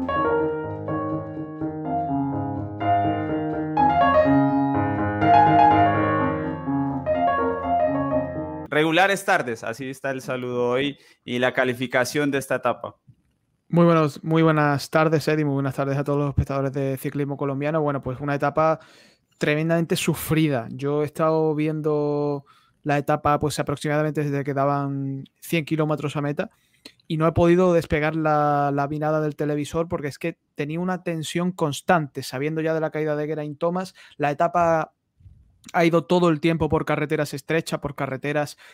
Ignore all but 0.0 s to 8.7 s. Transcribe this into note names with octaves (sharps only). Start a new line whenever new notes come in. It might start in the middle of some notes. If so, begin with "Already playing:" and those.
Already playing: F2
C#5
D#3
A#4
D#3
G#2
D#3 C#5
D#3
D#3
D#3
F2 F5
C#3
G#2
G#2
G#2 F5
D#3
D#3
D#3
F2 G#5
F5
F2 C#5
D#5
C#3
C#3
G#2
G#2
D#3 F5
G#5
D#3 F5
G#5
G#2 F5
C#5
D#3
C#5
F2
F2
C#3
F2
D#5
F2 F5
C#5
F2 A#4
C#5
F2 F5
D#5
C#3
C#5
F2 D#5
D#3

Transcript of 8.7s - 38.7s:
Regulares tardes, así está el saludo hoy y la calificación de esta etapa. Muy, buenos, muy buenas tardes, Eddie. Muy buenas tardes a todos los espectadores de ciclismo colombiano. Bueno, pues una etapa tremendamente sufrida. Yo he estado viendo la etapa, pues aproximadamente desde que daban 100 kilómetros a meta y no he podido despegar la, la vinada del televisor porque es que tenía una tensión constante, sabiendo ya de la caída de Geraint Thomas, la etapa ha ido todo el tiempo por carreteras estrechas, por carreteras